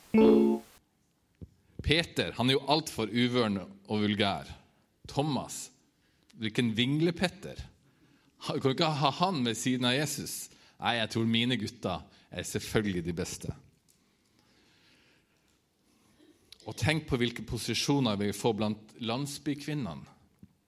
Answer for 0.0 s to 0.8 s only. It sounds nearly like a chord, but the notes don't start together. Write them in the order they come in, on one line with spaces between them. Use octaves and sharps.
A3 A4 C#4 F4 G#4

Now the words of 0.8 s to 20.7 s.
Peter han er jo altfor uvøren og vulgær. Thomas Hvilken vinglepetter. Du kan ikke ha han ved siden av Jesus. Nei, jeg tror mine gutter er selvfølgelig de beste. Og tenk på hvilke posisjoner vi får blant landsbykvinnene.